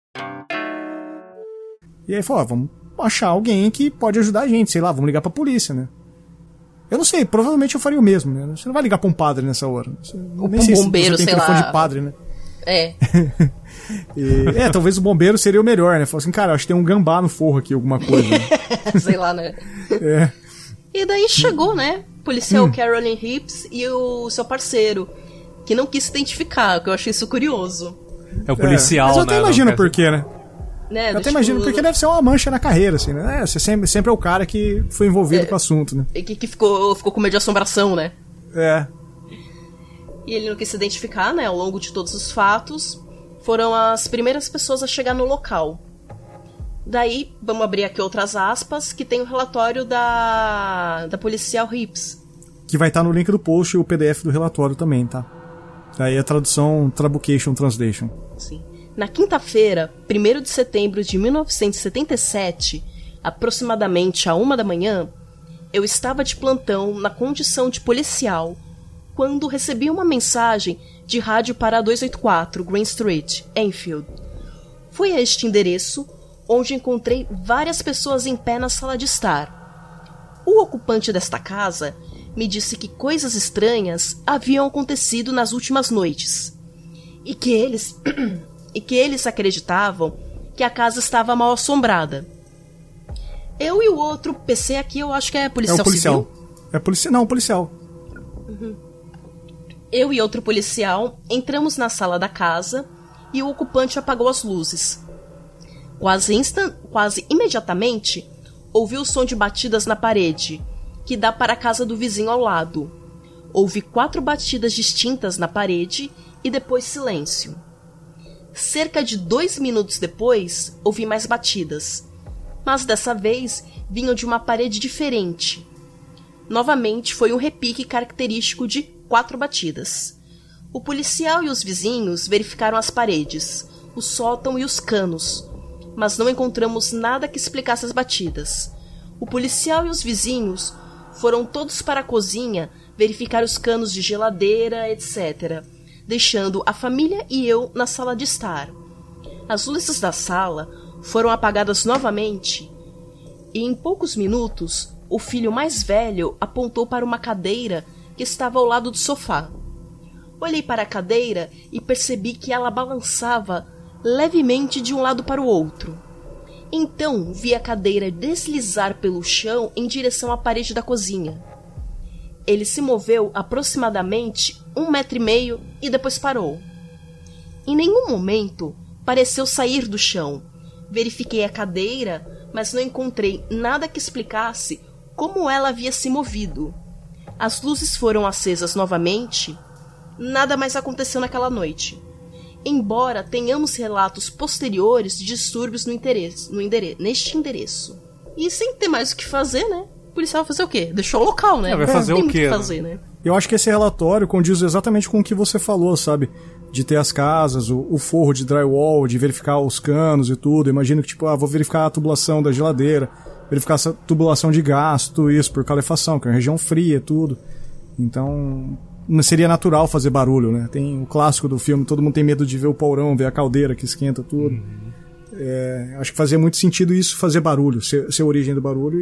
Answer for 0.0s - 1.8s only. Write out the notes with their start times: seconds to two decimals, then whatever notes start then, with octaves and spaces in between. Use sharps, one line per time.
0.15 G2 C3
0.50 F#3 A3 D#4 F4 E5
1.36 A4